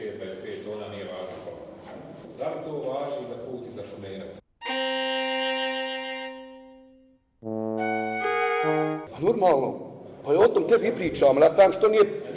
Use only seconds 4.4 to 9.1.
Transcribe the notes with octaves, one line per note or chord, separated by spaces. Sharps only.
C4 A#5
A2
F#5
G#4 A#4
D#3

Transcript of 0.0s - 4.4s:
25 tona nije važno ko. Da li to važi za put i za šumerac?